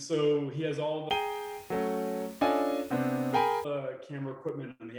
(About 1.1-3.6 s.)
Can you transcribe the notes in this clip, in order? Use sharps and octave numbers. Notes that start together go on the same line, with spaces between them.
G#4 G5 A#5 D#7 G7
F#3 A3 C#4
C#4 D4 F4 A4 D#5 G#5
C3 B3 C4 D4
G#4 A#4 G5 G#5 B5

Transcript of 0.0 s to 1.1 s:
so he has all